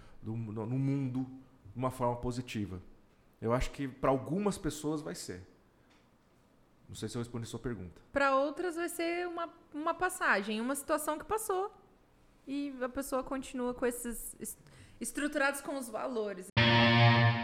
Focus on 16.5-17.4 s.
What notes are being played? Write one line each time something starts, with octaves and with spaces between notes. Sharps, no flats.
A#2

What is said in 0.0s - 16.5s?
do, no, no mundo de uma forma positiva. Eu acho que para algumas pessoas vai ser. Não sei se eu respondi sua pergunta. Para outras vai ser uma, uma passagem, uma situação que passou. E a pessoa continua com esses est- estruturados com os valores.